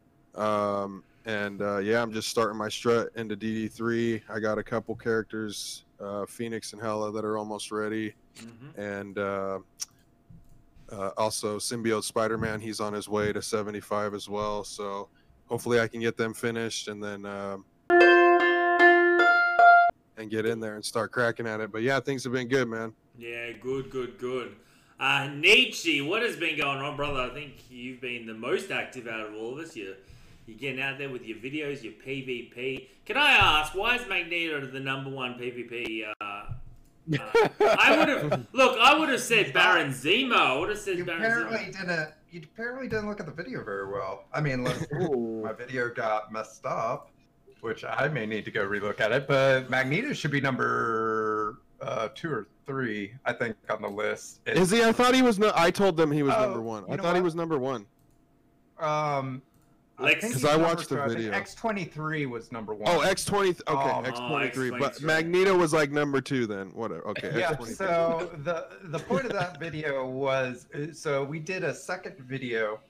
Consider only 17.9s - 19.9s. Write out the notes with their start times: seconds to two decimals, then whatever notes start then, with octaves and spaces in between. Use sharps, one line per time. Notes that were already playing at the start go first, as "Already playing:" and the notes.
Already playing: F4
18.00 C5
18.40 F4
18.79 F4
19.19 F5
19.59 F5